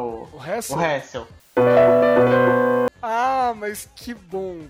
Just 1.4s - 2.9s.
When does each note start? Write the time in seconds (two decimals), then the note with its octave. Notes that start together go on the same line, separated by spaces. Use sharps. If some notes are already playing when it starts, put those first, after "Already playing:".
1.57 B2 B4
1.67 D5
1.77 E5
1.88 B2
2.02 D5
2.16 B2 B4
2.27 B4
2.31 C5
2.47 B2